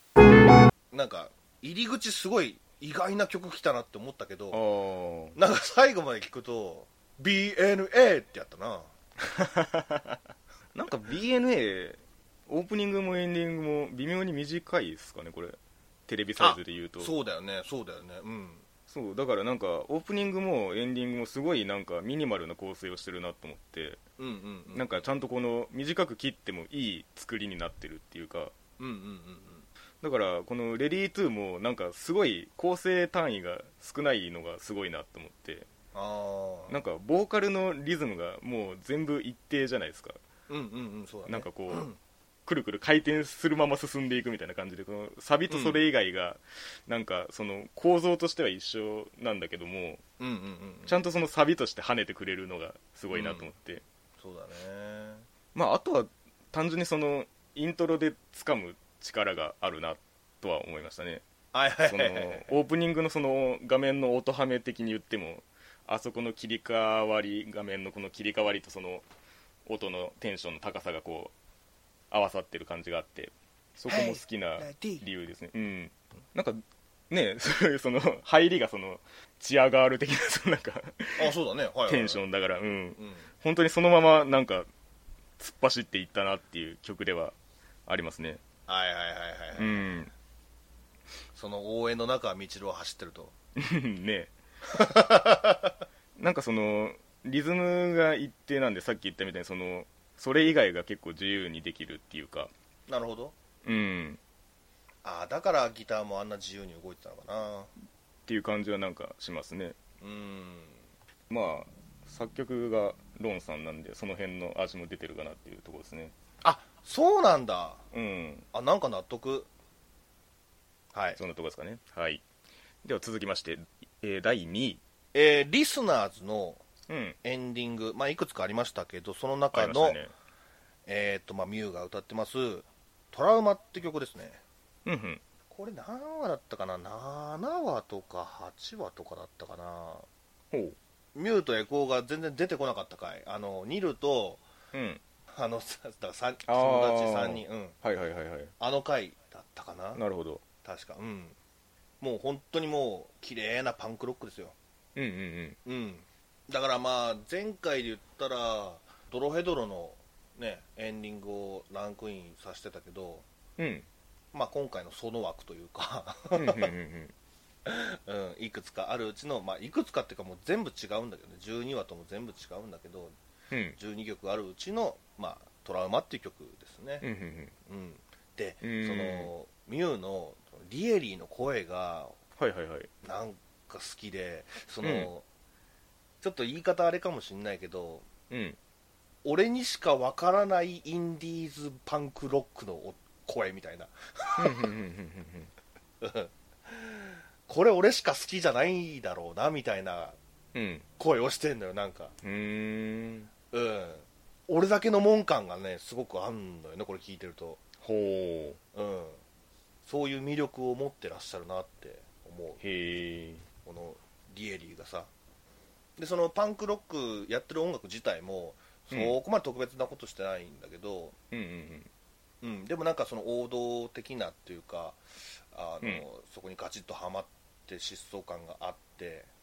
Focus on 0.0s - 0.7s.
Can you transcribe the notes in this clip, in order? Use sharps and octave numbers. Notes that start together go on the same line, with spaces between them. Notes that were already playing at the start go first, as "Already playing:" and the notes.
C#2 B2 G#3 G#4
A4
B2 G#3 F#5